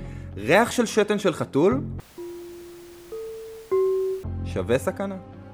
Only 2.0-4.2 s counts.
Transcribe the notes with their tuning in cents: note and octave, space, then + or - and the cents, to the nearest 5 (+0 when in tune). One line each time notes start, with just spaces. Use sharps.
F4 -10
A4 +25
F#4 +45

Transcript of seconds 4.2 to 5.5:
שווה סכנה.